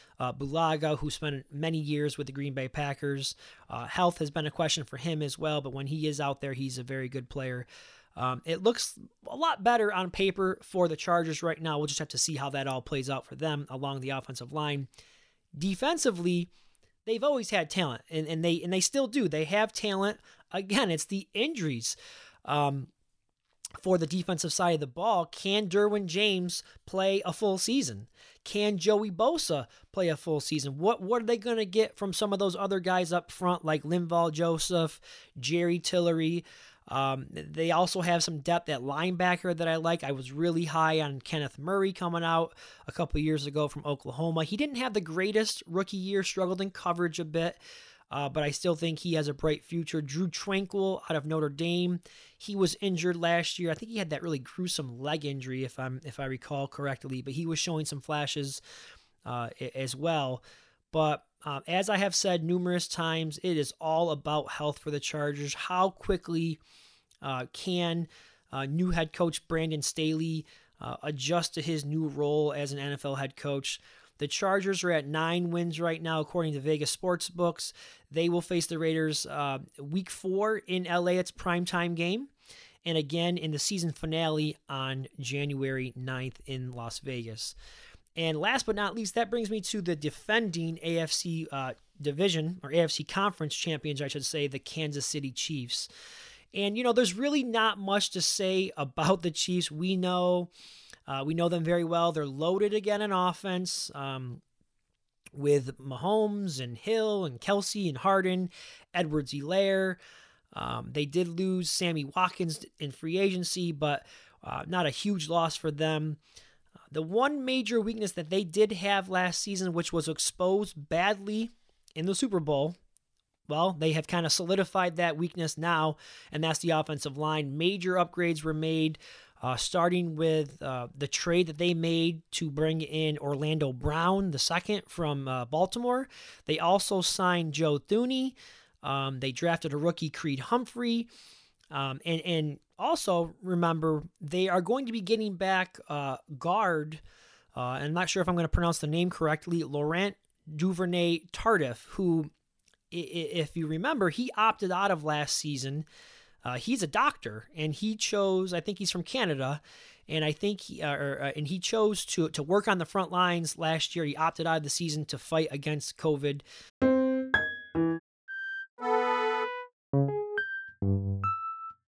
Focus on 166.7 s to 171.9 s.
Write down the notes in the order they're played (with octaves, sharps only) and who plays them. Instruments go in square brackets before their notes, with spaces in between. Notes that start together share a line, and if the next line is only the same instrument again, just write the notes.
[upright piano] C4
G#6
E3
[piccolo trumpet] G6
[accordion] B3 A4 [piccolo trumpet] B4
[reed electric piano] C#3
G#4
G6
G2
E6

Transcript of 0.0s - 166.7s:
uh, Bulaga, who spent many years with the Green Bay Packers. Uh, health has been a question for him as well, but when he is out there, he's a very good player. Um, it looks a lot better on paper for the Chargers right now. We'll just have to see how that all plays out for them along the offensive line. Defensively, they've always had talent, and, and they and they still do. They have talent. Again, it's the injuries. Um, for the defensive side of the ball, can Derwin James play a full season? Can Joey Bosa play a full season? What what are they going to get from some of those other guys up front, like Linval Joseph, Jerry Tillery? Um, they also have some depth at linebacker that I like. I was really high on Kenneth Murray coming out a couple years ago from Oklahoma. He didn't have the greatest rookie year, struggled in coverage a bit. Uh, but I still think he has a bright future. Drue Tranquill out of Notre Dame, he was injured last year. I think he had that really gruesome leg injury, if I'm if I recall correctly. But he was showing some flashes uh, as well. But uh, as I have said numerous times, it is all about health for the Chargers. How quickly uh, can uh, new head coach Brandon Staley uh, adjust to his new role as an NFL head coach? The Chargers are at nine wins right now, according to Vegas sports books. They will face the Raiders uh, week four in LA. It's primetime game. And again in the season finale on January 9th in Las Vegas. And last but not least, that brings me to the defending AFC uh, division or AFC conference champions, I should say, the Kansas City Chiefs. And, you know, there's really not much to say about the Chiefs. We know uh, we know them very well. They're loaded again in offense um, with Mahomes and Hill and Kelce and Harden, Edwards Helaire. Um, they did lose Sammy Watkins in free agency, but uh, not a huge loss for them. The one major weakness that they did have last season, which was exposed badly in the Super Bowl, well, they have kind of solidified that weakness now, and that's the offensive line. Major upgrades were made uh, starting with uh, the trade that they made to bring in Orlando Brown, the second from uh, Baltimore. They also signed Joe Thuney. Um, they drafted a rookie, Creed Humphrey. Um, and, and also remember, they are going to be getting back uh, guard. Uh, I'm not sure if I'm going to pronounce the name correctly, Laurent Duvernay Tardif, who, if you remember, he opted out of last season uh, he's a doctor, and he chose. I think he's from Canada, and I think he, uh, or, uh, and he chose to to work on the front lines last year. He opted out of the season to fight against COVID.